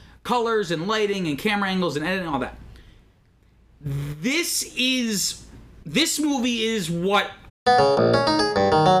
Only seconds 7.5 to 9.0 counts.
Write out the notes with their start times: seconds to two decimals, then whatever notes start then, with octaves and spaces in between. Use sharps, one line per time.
7.67 B3
7.78 C#3
7.97 A#1
8.14 C#4
8.27 D#4
8.39 G#4
8.56 G2
8.72 D#3
8.86 F#3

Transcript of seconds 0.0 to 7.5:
colors and lighting and camera angles and editing, all that. This is this movie is what